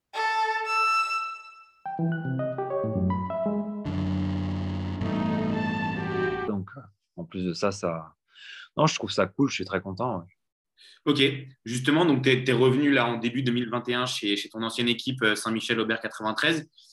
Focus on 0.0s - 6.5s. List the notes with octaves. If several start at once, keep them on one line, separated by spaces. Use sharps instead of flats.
A4
E6
G5
E3
F#6
C3
D#5
G4
C#5
A2
F#2
B5
E5
G#3
F#2 D3
A1 G2 B2 A3 D#4
A5
F#4 G4